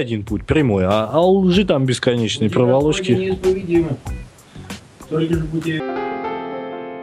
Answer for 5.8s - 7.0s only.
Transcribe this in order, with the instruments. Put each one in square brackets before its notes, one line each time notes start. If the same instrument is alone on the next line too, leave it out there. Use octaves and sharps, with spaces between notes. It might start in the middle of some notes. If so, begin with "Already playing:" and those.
Already playing: [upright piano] C4 [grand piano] G4
[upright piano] F4
[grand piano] G#4
[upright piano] A3
[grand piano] A4
[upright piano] A3
C4
F4